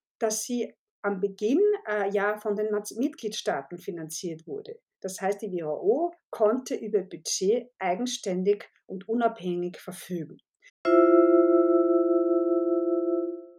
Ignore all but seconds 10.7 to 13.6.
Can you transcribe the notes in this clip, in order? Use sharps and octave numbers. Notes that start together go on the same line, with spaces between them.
E4 F4 C5 E5 E6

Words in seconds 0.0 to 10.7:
dass sie am Beginn äh, ja von den Mitgliedstaaten finanziert wurde. Das heißt, die WHO konnte über Budget eigenständig und unabhängig verfügen.